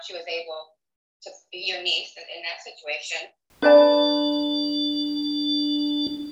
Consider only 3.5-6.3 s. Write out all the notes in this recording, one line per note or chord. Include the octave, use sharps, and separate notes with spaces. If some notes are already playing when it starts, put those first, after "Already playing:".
D4 B4 D5 A5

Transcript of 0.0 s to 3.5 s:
she was able to be your niece in, in that situation,